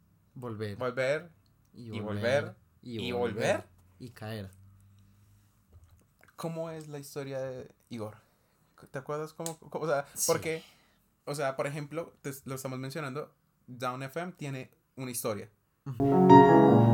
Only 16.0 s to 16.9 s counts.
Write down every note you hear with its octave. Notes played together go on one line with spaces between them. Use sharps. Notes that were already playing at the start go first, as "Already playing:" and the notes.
Already playing: C#3
F#3
C#3 A#5
E3 G#3
A#2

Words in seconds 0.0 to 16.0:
Volver. volver y volver, y, volver, y caer. ¿Cómo es la historia de Igor? ¿Te acuerdas cómo? cómo- o sea, porque, o sea, por ejemplo, te- lo estamos mencionando, Down FM tiene una historia.